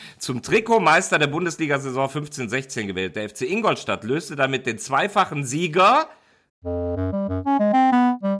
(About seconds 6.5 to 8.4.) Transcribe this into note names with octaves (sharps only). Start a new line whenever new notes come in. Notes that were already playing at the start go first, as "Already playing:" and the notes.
F2
F#2
G3
F#2
C#4
G#3
C4
B3
G3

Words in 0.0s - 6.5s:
zum Trikotmeister der Bundesliga-Saison 15-16 gewählt. Der FC Ingolstadt löste damit den zweifachen Sieger